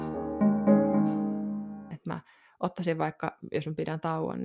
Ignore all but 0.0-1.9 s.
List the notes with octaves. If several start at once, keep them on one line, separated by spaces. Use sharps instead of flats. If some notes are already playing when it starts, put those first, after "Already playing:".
Already playing: D#2
D#3 C#4 G#4 C#5
D#2 G#3
D#3 G#3 C#4 G#4 C#5
D#3 G#3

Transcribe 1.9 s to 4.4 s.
että mä ottaisin vaikka, jos mä pidän tauon,